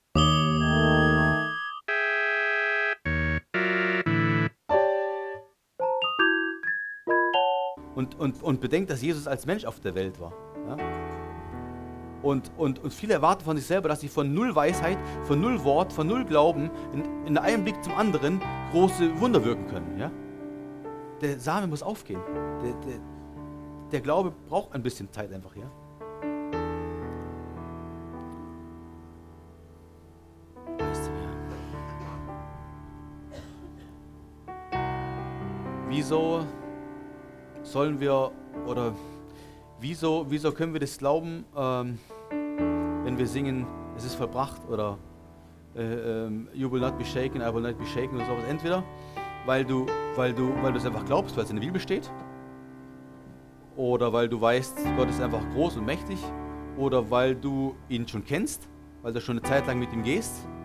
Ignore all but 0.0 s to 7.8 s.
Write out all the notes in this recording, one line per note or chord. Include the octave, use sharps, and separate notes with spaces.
D#2 C#5 D6 D#6 G7
D#3 A3 G#6
G#4 E5 G5
D#2 C#5
F#3 F4 A#4 D5 E5
A2 D3 E3 E4
G4 C#5 D5 A5
C5 A5 A#5
D#6 F7
E4 F#4 D6 G6 G#6 F7
G#6 A6
F4 A#4 D#5 B5 G#6
C#5 F#5 A5 F7 G7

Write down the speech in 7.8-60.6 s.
und, und, und bedenkt, dass Jesus als Mensch auf der Welt war. Ja? Und, und, und viele erwarten von sich selber, dass sie von null Weisheit, von null Wort, von null Glauben in, in einem Blick zum anderen große Wunder wirken können. Ja? Der Same muss aufgehen. Der, der, der Glaube braucht ein bisschen Zeit einfach. Ja? Wieso sollen wir oder wieso, wieso können wir das glauben, ähm, wenn wir singen, es ist vollbracht oder äh, ähm, You will not be shaken, I will not be shaken oder sowas. Entweder weil du, weil du, weil du es einfach glaubst, weil es in der Bibel steht, oder weil du weißt, Gott ist einfach groß und mächtig, oder weil du ihn schon kennst, weil du schon eine Zeit lang mit ihm gehst,